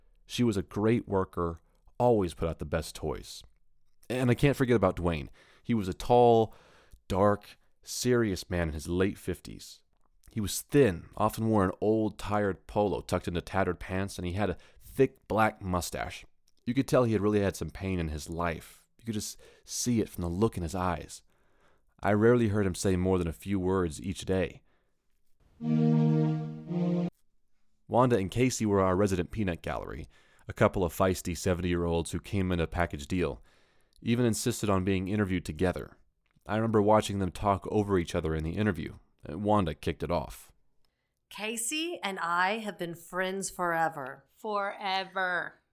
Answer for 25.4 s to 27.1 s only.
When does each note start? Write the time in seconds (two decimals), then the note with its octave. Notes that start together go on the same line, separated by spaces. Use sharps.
25.59 D#3 A#3
26.65 D#3 F3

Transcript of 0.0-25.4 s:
She was a great worker, always put out the best toys. And I can't forget about Dwayne. He was a tall, dark, serious man in his late 50s. He was thin, often wore an old, tired polo tucked into tattered pants, and he had a thick black mustache. You could tell he had really had some pain in his life. You could just see it from the look in his eyes. I rarely heard him say more than a few words each day.